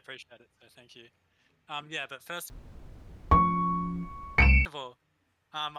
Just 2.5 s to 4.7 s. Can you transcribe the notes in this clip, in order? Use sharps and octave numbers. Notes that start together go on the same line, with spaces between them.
F3 C#4 C#6
C2 C#7 D7 E7